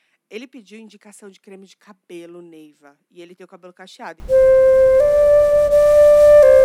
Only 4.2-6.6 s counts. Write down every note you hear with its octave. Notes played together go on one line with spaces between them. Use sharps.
C5
D5
D5
C5